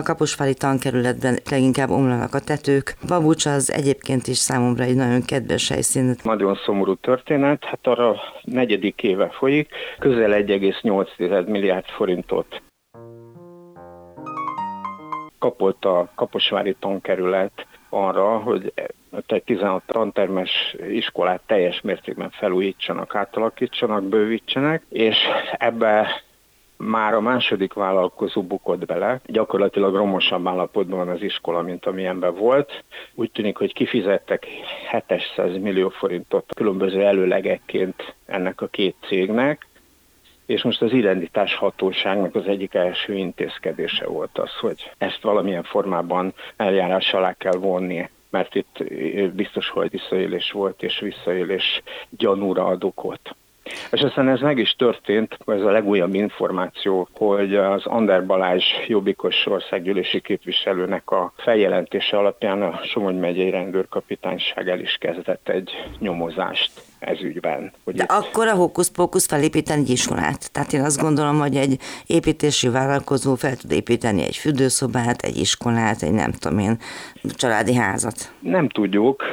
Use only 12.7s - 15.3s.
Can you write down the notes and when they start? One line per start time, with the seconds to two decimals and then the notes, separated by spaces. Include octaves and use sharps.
12.94 A#2
13.35 F3
13.76 F2
14.17 C3 D#3
14.26 D#6
14.37 C#6
14.47 C6
14.58 G2 A#5
14.85 C6
14.98 D#3
15.12 C6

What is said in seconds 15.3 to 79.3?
kapott a Kaposvári tankerület arra, hogy egy 16 tantermes iskolát teljes mértékben felújítsanak, átalakítsanak, bővítsenek, és ebbe már a második vállalkozó bukott bele, gyakorlatilag romosabb állapotban van az iskola, mint amilyenben volt. Úgy tűnik, hogy kifizettek 700 millió forintot különböző előlegekként ennek a két cégnek, és most az identitás hatóságnak az egyik első intézkedése volt az, hogy ezt valamilyen formában eljárás alá kell vonni mert itt biztos, hogy visszaélés volt, és visszaélés gyanúra ad okot. És aztán ez meg is történt, ez a legújabb információ, hogy az Ander Balázs jobbikos országgyűlési képviselőnek a feljelentése alapján a Somogy megyei rendőrkapitányság el is kezdett egy nyomozást ez ügyben. Hogy De itt... akkor a hókusz-pókusz felépíteni egy iskolát. Tehát én azt gondolom, hogy egy építési vállalkozó fel tud építeni egy fürdőszobát, egy iskolát, egy nem tudom én, családi házat. Nem tudjuk,